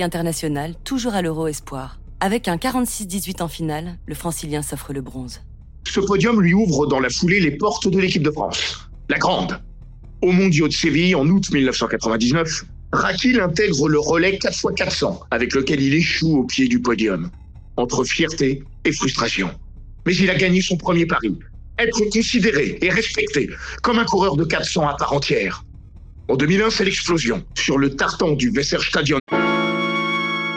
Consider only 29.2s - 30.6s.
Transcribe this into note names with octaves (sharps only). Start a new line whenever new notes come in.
E3 A3 C#4 F4 C#6